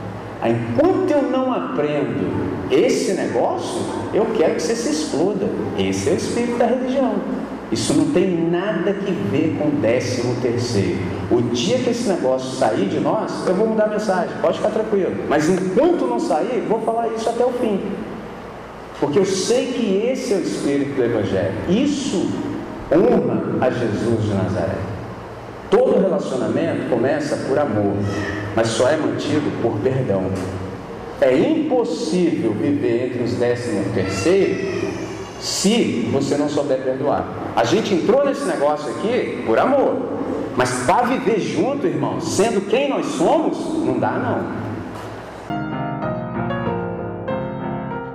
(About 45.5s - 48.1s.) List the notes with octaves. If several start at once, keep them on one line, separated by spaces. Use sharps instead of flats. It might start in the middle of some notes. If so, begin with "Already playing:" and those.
Already playing: C#2 C3 D#3 F5
C#2 C3 D#3
C2 A#2 F3 D#5
C2 A#2 F3
C#5
G#1 G#2 F3 A#4
G#1 G#2 F3
C#2 C3 F3 C5
C#2 C3 F3
C3 A#4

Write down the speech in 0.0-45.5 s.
Enquanto eu não aprendo esse negócio, eu quero que você se exploda. Esse é o espírito da religião. Isso não tem nada que ver com o décimo terceiro. O dia que esse negócio sair de nós, eu vou mudar a mensagem, pode ficar tranquilo. Mas enquanto não sair, vou falar isso até o fim. Porque eu sei que esse é o espírito do Evangelho. Isso honra a Jesus de Nazaré. Todo relacionamento começa por amor, mas só é mantido por perdão. É impossível viver entre os décimo terceiro se você não souber perdoar. A gente entrou nesse negócio aqui por amor, mas para viver junto, irmão, sendo quem nós somos, não dá não.